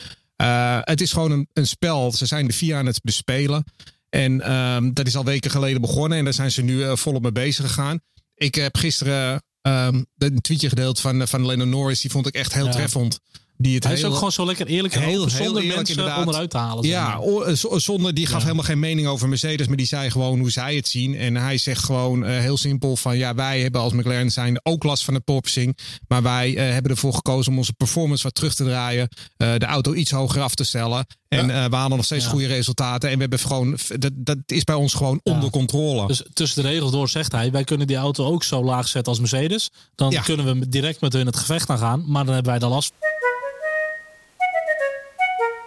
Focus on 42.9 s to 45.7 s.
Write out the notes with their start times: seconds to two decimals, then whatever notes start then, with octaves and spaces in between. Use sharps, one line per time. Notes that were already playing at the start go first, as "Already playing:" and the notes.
43.02 D#5
43.22 B4
43.42 C#5
43.61 D#5
44.40 F#5
44.53 E5
44.67 D#5
44.80 C#5
45.19 F#5
45.39 A#4